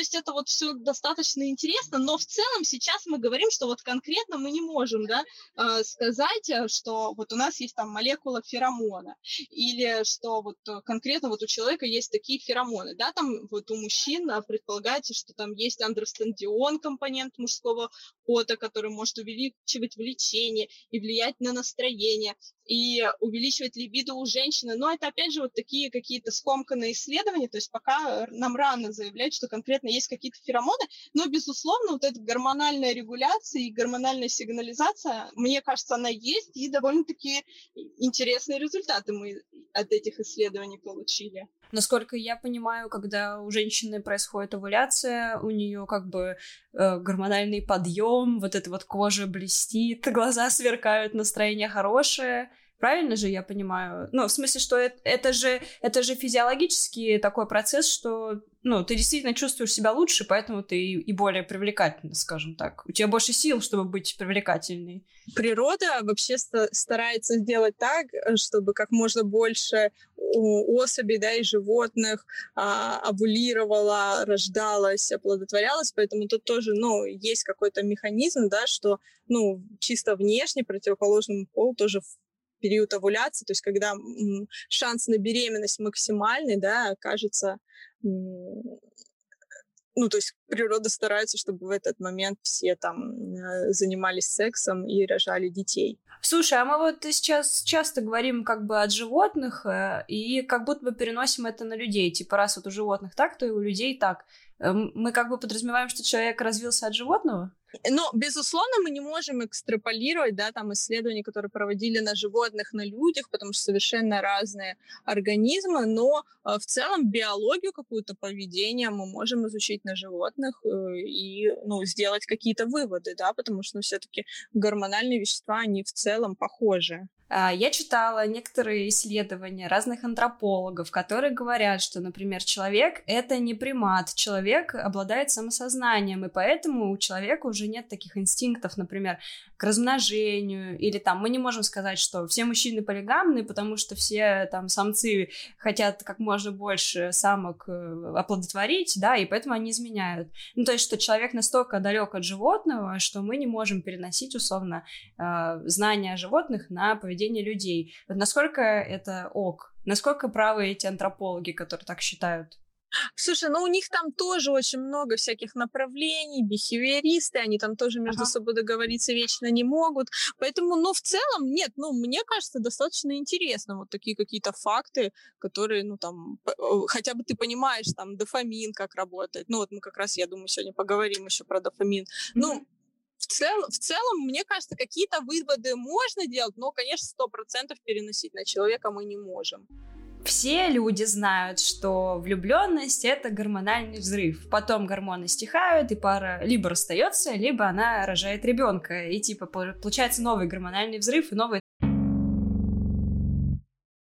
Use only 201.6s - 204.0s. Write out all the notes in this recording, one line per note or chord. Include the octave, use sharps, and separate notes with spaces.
F#1 C#2 G#3 C#4